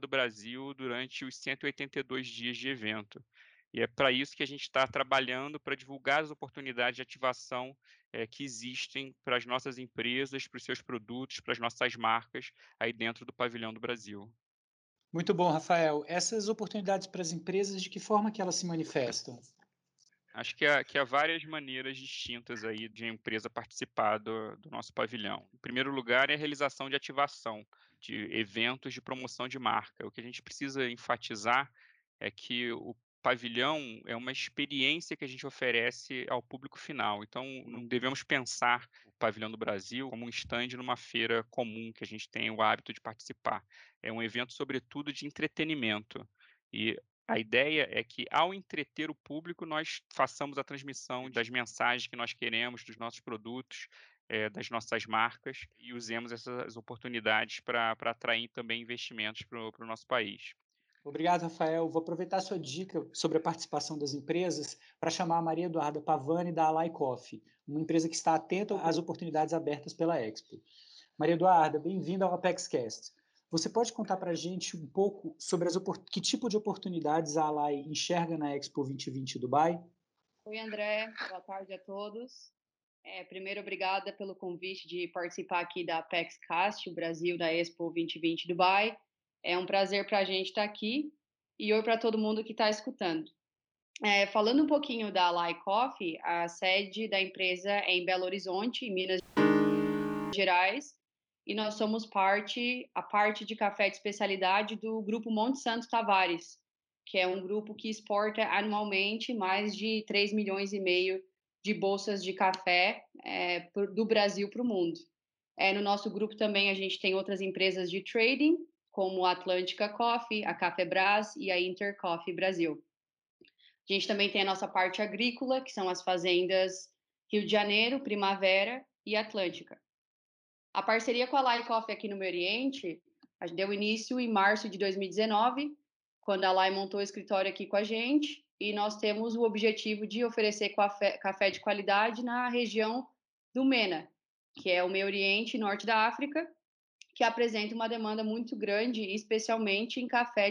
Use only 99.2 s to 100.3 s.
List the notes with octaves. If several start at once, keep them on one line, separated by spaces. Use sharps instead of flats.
D#3 G#3 D4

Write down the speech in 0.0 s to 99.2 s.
do Brasil durante os 182 dias de evento. E é para isso que a gente está trabalhando para divulgar as oportunidades de ativação é, que existem para as nossas empresas, para os seus produtos, para as nossas marcas aí dentro do pavilhão do Brasil. Muito bom, Rafael. Essas oportunidades para as empresas, de que forma que elas se manifestam? Acho que há, que há várias maneiras distintas aí de a empresa participar do, do nosso pavilhão. Em primeiro lugar, é a realização de ativação, de eventos de promoção de marca. O que a gente precisa enfatizar é que o pavilhão é uma experiência que a gente oferece ao público final. Então, não devemos pensar o pavilhão do Brasil como um stand numa feira comum que a gente tem o hábito de participar. É um evento, sobretudo, de entretenimento. E a ideia é que, ao entreter o público, nós façamos a transmissão das mensagens que nós queremos, dos nossos produtos, é, das nossas marcas e usemos essas oportunidades para atrair também investimentos para o nosso país. Obrigado, Rafael. Vou aproveitar a sua dica sobre a participação das empresas para chamar a Maria Eduarda Pavani da Alai Coffee, uma empresa que está atenta às oportunidades abertas pela Expo. Maria Eduarda, bem-vinda ao ApexCast. Você pode contar para a gente um pouco sobre as que tipo de oportunidades a Alai enxerga na Expo 2020 Dubai? Oi, André. Boa tarde a todos. É, primeiro, obrigada pelo convite de participar aqui da ApexCast, o Brasil da Expo 2020 Dubai. É um prazer para a gente estar aqui e oi para todo mundo que está escutando. É, falando um pouquinho da Alai Coffee, a sede da empresa é em Belo Horizonte, em Minas